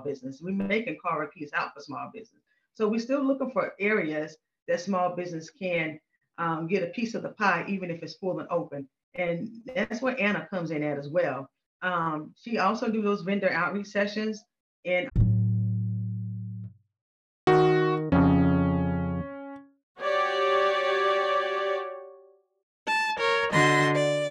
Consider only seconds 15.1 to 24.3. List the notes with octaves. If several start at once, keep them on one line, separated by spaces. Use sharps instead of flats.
A2 F#3
D#3 F#4
F2 C#3 C#4
F#4 G4 C#5 D5
A5
A#4 C#5
D3 F#4 D#5 C6 A#6
D5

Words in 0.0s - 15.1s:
business. We make and carve a piece out for small business. So we're still looking for areas that small business can um, get a piece of the pie, even if it's full and open. And that's where Anna comes in at as well. Um, she also do those vendor outreach sessions and